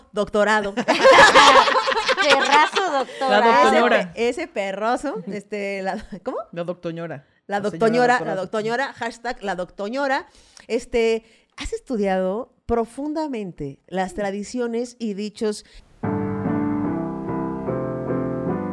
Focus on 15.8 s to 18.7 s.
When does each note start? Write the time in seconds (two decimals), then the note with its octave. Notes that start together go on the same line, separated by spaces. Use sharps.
16.03 A1 G2 D3 A3 D4
16.44 A1 G2 D3 A3 D4
16.84 C2 C3 E3
17.25 C2 C3 E3
17.66 D2 C3 F3 C4
18.06 D2 C3 F3 C4
18.46 G2 F3 B3 D4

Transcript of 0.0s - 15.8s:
doctorado. Perrazo, doctora. La ese, ese perroso, este, la, ¿cómo? La doctoñora. La señora doctoñora, la doctorado. doctoñora, hashtag la doctoñora. Este, has estudiado profundamente las tradiciones y dichos